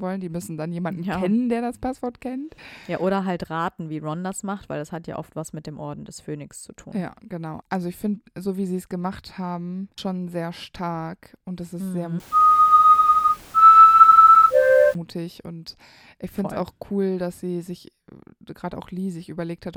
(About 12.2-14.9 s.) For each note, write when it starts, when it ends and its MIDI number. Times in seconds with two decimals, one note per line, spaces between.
12.32 13.31 87
13.55 14.45 88
14.52 14.88 72
14.52 14.88 74